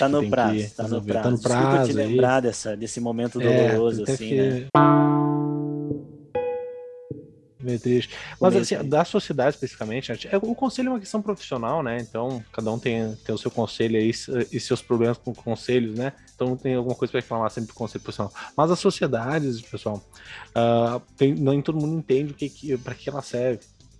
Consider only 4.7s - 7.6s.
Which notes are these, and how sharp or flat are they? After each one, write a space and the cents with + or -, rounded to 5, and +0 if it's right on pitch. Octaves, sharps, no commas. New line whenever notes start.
D3 +0 E4 +0
B4 -5 G#5 +0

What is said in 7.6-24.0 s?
Meio triste. Mas, assim, da sociedade especificamente, é, o conselho é uma questão profissional, né? Então, cada um tem, tem o seu conselho aí e seus problemas com conselhos, né? Então, tem alguma coisa para reclamar sempre do conselho profissional. Mas as sociedades, pessoal, uh, tem, nem todo mundo entende o que, que para que ela serve.